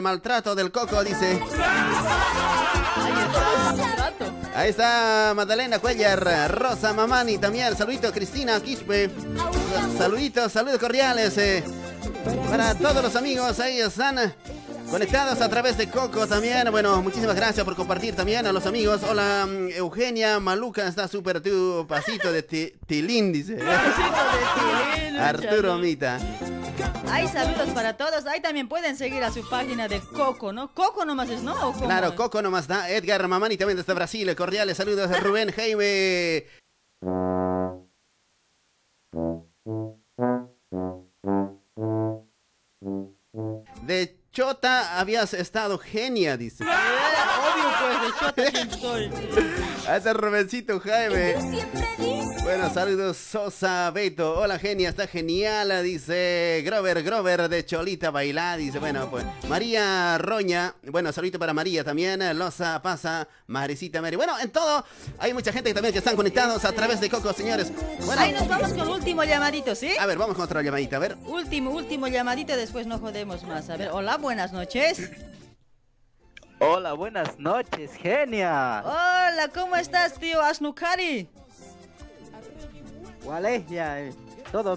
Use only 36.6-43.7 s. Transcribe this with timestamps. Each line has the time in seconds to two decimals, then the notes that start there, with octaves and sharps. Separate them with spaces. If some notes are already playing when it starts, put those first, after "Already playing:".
37.04 F#2
39.14 E2
39.67 A2
40.19 B2
40.72 F#2
41.25 G2
41.78 A2
42.83 G2
43.35 A2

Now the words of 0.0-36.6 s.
maltrato del coco, dice. Ahí está Magdalena Cuellar, Rosa Mamani también, saludito Cristina Quispe, saluditos, saludos cordiales eh, para todos los amigos, ahí están conectados a través de Coco también, bueno, muchísimas gracias por compartir también a los amigos, hola mm, Eugenia Maluca, está súper tu pasito de ti- tilín, dice. Arturo Mita. Hay saludos para todos. Ahí también pueden seguir a su página de Coco, ¿no? Coco nomás es, ¿no? ¿O cómo Claro? Coco nomás da. Edgar Mamani también desde Brasil. Cordiales saludos a Rubén Jaime